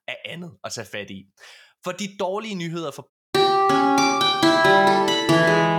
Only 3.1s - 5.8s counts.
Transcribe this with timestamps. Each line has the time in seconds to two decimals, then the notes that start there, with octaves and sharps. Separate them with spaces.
3.34 G4
3.69 C#4
3.98 D6
4.21 G5
4.43 E4
4.64 G3
4.87 A4
5.08 B5
5.29 E3
5.47 G#3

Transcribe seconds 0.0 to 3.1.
af andet at tage fat i. For de dårlige nyheder for